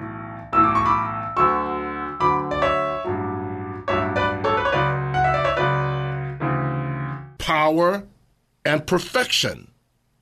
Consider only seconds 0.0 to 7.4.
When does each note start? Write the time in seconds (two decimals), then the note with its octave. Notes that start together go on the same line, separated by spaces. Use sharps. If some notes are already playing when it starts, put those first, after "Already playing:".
Already playing: B1 A2 E3
0.53 B1 A2 E3 E6
0.63 D6
0.75 C#6
0.86 B5 D6
1.37 D2 D3 F#3 C#6 E6
2.20 D2 D3 F#3 B5 D6
2.51 D5
2.62 C#5 E5
3.04 A1 G2 F#3
3.88 A1 G2 F#3 C#5 E5
4.16 B4 D5
4.44 A4 C#5
4.57 B4
4.65 C#5
4.72 C#2 C#3 F#3 B4 D5
5.14 F#5
5.24 E5
5.34 D5
5.44 C#5 E5
5.57 C#2 C#3 F#3 B4 D5
6.40 D2 C#3 E3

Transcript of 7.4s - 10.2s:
power and perfection.